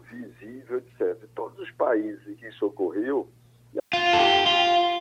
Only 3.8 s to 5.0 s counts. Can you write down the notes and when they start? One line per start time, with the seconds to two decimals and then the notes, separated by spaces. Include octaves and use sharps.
3.93 F4
4.13 A4
4.19 G4
4.46 F4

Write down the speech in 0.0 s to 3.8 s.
visível, etc. Todos os países em que isso ocorreu, e